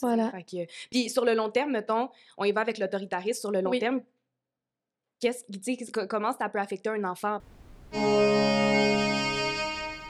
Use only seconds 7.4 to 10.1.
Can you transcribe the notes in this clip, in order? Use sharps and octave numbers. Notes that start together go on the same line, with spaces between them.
C#3 G#3 D#4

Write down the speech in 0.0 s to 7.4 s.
Voilà. Puis sur le long terme, mettons, on y va avec l'autoritarisme. Sur le long terme, qu'est-ce comment ça peut affecter un enfant?